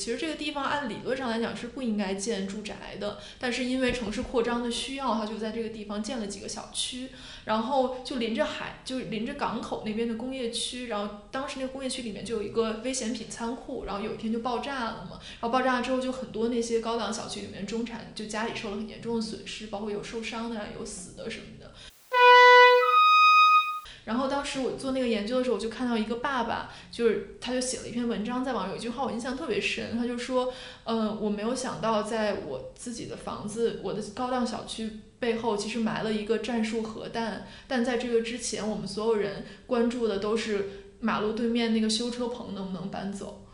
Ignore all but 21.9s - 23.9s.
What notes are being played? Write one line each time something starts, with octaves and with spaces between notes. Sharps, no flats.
B4
D#6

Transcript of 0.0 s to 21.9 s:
其实这个地方按理论上来讲是不应该建住宅的，但是因为城市扩张的需要，它就在这个地方建了几个小区，然后就临着海，就临着港口那边的工业区，然后当时那个工业区里面就有一个危险品仓库，然后有一天就爆炸了嘛，然后爆炸了之后就很多那些高档小区里面中产就家里受了很严重的损失，包括有受伤的，有死的什么的。